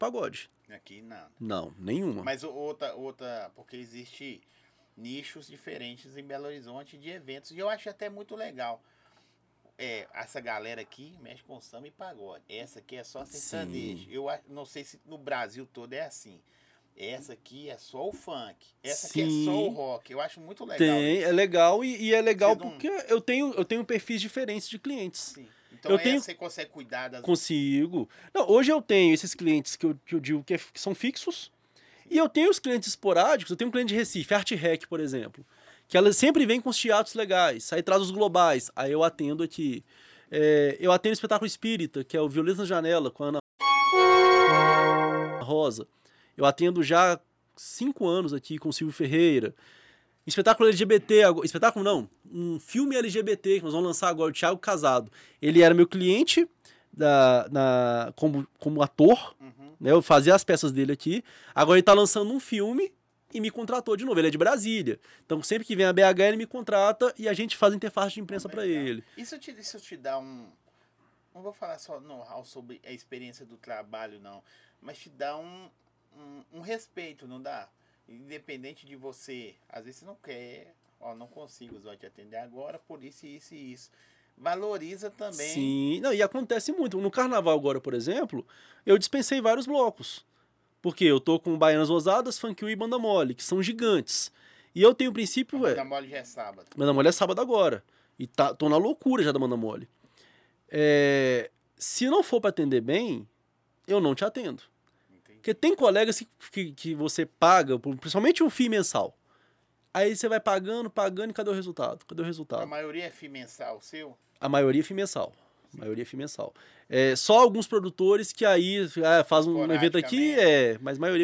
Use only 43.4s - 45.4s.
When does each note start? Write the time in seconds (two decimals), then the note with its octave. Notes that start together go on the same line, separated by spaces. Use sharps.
43.61 G#5 C#6
43.94 F#4 A#4 C5 F5
44.49 D#3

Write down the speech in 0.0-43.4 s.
pagode. Aqui nada. Não, nenhuma. Mas outra, outra, porque existe nichos diferentes em Belo Horizonte de eventos e eu acho até muito legal. É, essa galera aqui mexe com samba e pagode. Essa aqui é só sertanejo. Eu não sei se no Brasil todo é assim. Essa aqui é só o funk. Essa Sim. aqui é só o rock. Eu acho muito legal. Tem, isso. é legal e, e é legal Você porque não... eu tenho, eu tenho perfis diferentes de clientes. Sim. Então eu é, tenho... você consegue cuidar das. Consigo. Não, hoje eu tenho esses clientes que eu, que eu digo que, é, que são fixos. E eu tenho os clientes esporádicos. Eu tenho um cliente de Recife, Art Rec, por exemplo. Que ela sempre vem com os teatros legais. Aí traz os globais. Aí eu atendo aqui. É, eu atendo o espetáculo espírita, que é o Violeta na Janela, com a Ana